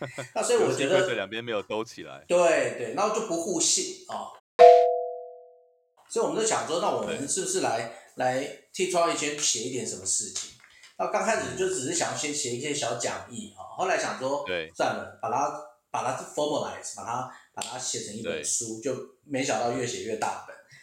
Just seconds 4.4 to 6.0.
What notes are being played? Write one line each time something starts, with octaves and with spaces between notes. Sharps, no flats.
B4 E5 F5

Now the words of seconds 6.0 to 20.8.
所以我们就想说，那我们是不是来来替创业先写一点什么事情？那刚开始就只是想要先写一些小讲义啊、哦，后来想说，对，算了，把它 把它 formalize，把它把它写成一本书，就 没想到越写越大本。